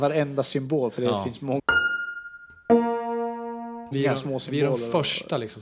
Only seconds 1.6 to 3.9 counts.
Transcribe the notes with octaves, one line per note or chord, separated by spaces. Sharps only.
F6
A#3